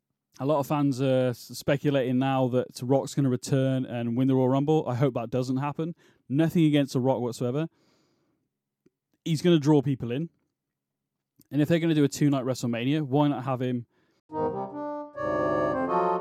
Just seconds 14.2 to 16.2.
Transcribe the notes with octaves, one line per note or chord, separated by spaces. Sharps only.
E2 G#2 D#3 D#4
C3 G3
D4
D2 G#2 C3 C#5 D5
F2 C4 C5
F3 F#3 F4 F#4 A4 D#5